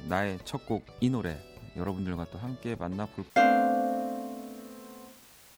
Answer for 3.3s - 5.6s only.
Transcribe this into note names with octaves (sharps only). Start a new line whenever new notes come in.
A3 B3 C4 D4 C5 F5